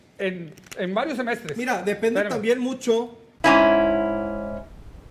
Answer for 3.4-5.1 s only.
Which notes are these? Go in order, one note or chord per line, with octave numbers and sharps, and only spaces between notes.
G#2 C#4 E4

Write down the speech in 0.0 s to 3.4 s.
en, en varios semestres. Mira, depende Espérame. también mucho